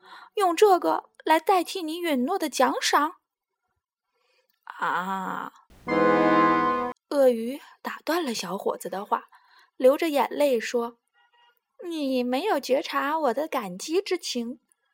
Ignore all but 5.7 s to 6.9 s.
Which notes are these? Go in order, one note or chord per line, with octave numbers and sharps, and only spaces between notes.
G#2 E3 B3 C6